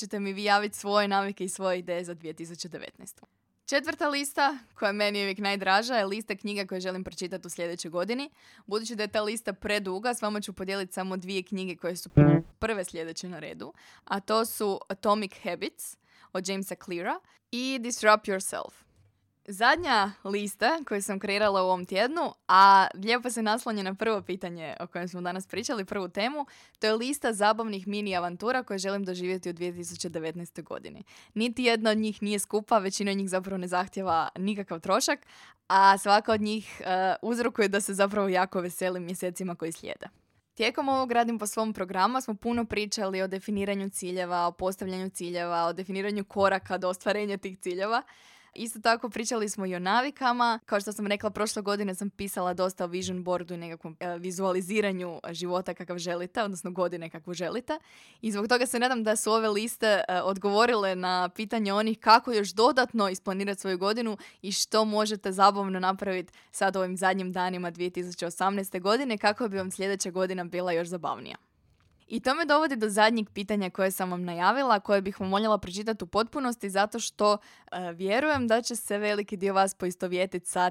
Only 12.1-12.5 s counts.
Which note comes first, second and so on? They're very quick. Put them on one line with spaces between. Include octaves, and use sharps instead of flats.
D3 F3 E3